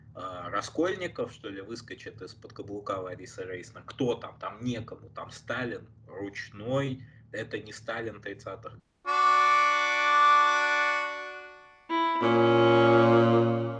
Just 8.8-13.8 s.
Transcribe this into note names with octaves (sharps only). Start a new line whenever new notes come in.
D4 F#4 D6
E4
A#2 C#4